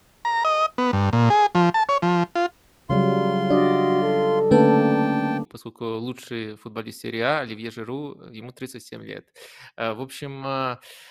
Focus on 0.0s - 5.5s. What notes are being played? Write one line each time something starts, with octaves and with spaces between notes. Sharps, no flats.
A#5
D#5
B3
G2
A#2
G#4
F3
A5
C#5
F3
F4
C#3 F#3 G3 F4 C6
D4 F#4 D5 D#5
A4
D3 A3 A#3 C#4 D4 B4 G5 A5